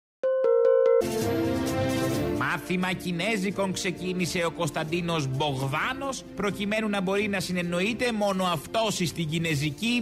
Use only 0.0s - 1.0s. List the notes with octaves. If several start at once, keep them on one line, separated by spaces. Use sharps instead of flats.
C5
A#4
C5
A#4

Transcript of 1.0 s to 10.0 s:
Μάθημα Κινέζικων ξεκίνησε ο Κωνσταντίνος Μπογδάνος προκειμένου να μπορεί να συνεννοείται μόνο αυτός στην Κινέζικη